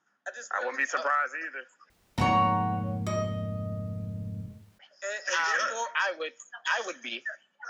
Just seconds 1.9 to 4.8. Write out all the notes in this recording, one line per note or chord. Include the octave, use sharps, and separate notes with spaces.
F1 G#2 A#3 C#5 F#5 A#5
D#5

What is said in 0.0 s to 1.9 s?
I just I wouldn't be surprised either.